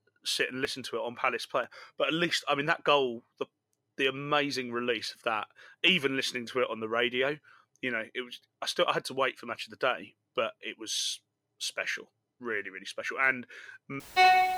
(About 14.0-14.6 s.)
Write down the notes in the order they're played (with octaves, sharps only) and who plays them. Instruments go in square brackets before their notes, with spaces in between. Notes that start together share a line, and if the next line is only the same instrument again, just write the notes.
[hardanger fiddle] F#4